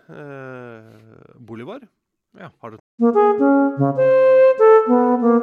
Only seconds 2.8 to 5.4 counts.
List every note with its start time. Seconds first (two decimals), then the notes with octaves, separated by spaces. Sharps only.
3.00 A#3
3.14 G#4
3.39 C#4
3.78 C#3
3.96 C5
4.59 A4
4.87 B3
5.21 A#3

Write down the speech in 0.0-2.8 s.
Eh, Bolivar. Ja. Har du